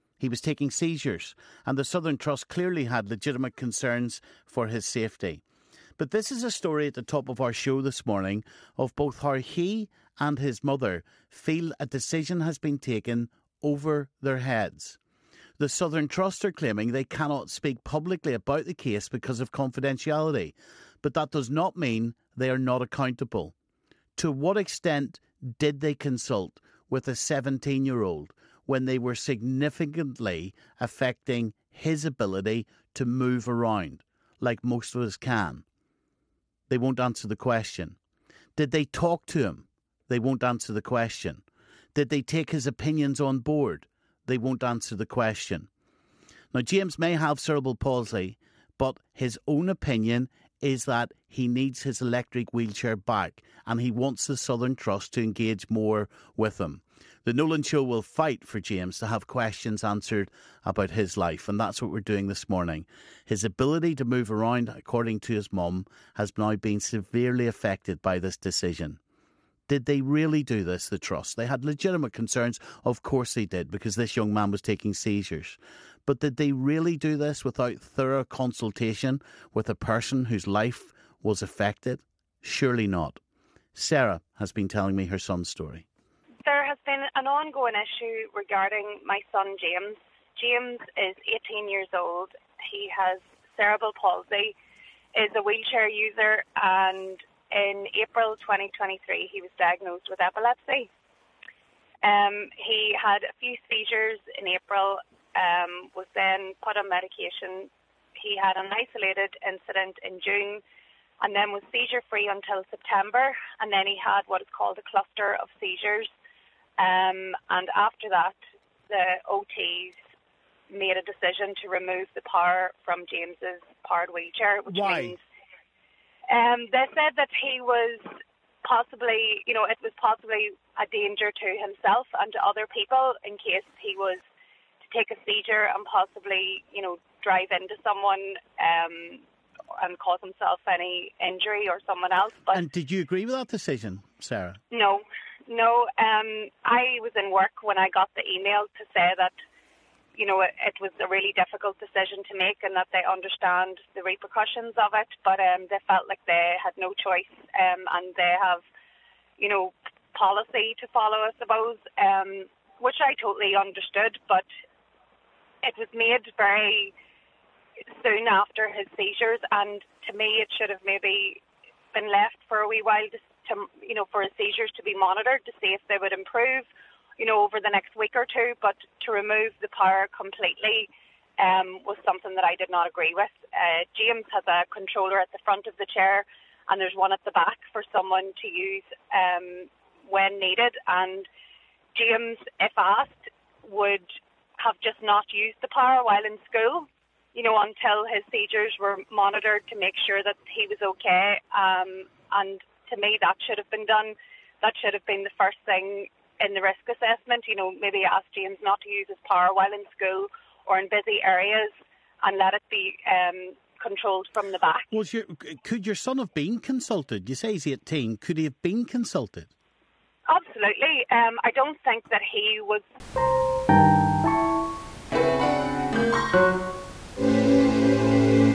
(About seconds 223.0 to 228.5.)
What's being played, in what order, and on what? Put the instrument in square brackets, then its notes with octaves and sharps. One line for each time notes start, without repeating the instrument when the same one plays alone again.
[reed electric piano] C2 C5 A#5
G2 D#3 G5 A5 A#5
E4 A5 C#6
[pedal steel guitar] C#3 C4 F#4 [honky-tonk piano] E4 B4
[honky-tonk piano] D4 F#5 B5
A2 A#3 G6
C6 C#6 A#6
[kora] F#3 [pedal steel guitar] F#6
[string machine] A2 A3 C#4 G4 B4 C5